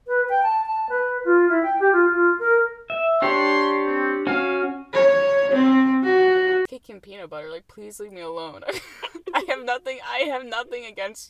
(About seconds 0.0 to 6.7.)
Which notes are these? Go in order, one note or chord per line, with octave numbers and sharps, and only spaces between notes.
B4
G5
A5
A5
B4
F4
E4
G5
G4
F4
F4
A#4
E5
D4 G4 C#5 C6
C4
C#4 F#4 F5
C#5
C4
F#4